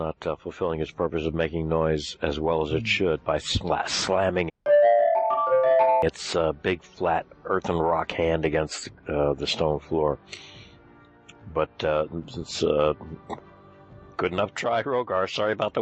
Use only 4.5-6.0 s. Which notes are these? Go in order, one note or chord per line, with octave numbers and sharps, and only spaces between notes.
D5
F5
E5
A5
D6
C5
E5
A5